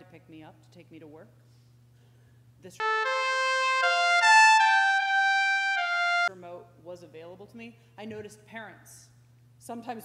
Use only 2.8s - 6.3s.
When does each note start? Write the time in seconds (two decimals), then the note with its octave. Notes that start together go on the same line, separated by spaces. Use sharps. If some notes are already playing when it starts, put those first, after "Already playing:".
Already playing: A4
3.05 C5
3.83 F5
4.22 A5
4.60 G5
5.00 G5
5.77 F5